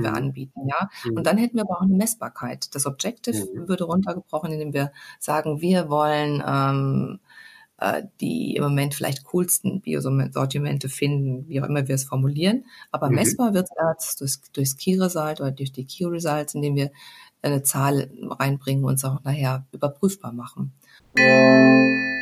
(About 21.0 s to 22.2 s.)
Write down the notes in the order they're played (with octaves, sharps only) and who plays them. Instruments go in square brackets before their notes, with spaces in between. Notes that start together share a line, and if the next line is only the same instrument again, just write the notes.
[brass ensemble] C3 A3 C4 [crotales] A6 B6 D#7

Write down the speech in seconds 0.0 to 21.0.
wir anbieten, ja. Mhm. Und dann hätten wir aber auch eine Messbarkeit. Das Objective mhm. würde runtergebrochen, indem wir sagen, wir wollen ähm, äh, die im Moment vielleicht coolsten Biosortimente finden, wie auch immer wir es formulieren. Aber mhm. messbar wird es durch, durchs Key Result oder durch die Key Results, indem wir eine Zahl reinbringen und es auch nachher überprüfbar machen.